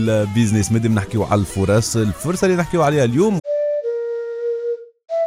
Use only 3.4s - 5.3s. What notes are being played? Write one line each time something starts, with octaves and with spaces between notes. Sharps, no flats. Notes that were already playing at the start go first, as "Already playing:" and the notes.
D5
A#4
E5